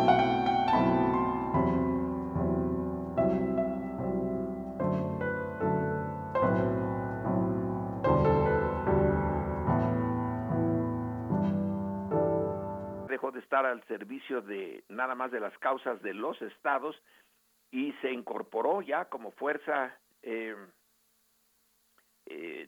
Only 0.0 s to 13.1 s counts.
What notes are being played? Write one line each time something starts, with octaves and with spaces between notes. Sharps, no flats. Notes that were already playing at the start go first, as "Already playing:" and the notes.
Already playing: B1 B2 A3 C4 E4 G5
F#5
G5
G5
A5
B1 B2 A3 C4 E4 B5
C6
E2 C3 F#3 C4 E4 B5
E2 C3 F#3 C4 E4
C2 C3 F#3 C4 E4 E5
E5
C2 C3 F#3 C4 E4
F#2 D3 A3 C5
B4
F#2 D3 A3 A4
C5
B1 A2 F#3 C4 E4 B4
B1 A2 F#3 C4 E4
E1 D2 D3 G3 C5
A4
B4
E1 D2 D3 G3 G4
A2 E3 B3 E4
A2 E3 B3 E4
G2 E3 G3 D4
G2 E3 G3 D4 A4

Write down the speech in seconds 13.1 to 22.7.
dejó de estar al servicio de nada más de las causas de los estados y se incorporó ya como fuerza eh, eh,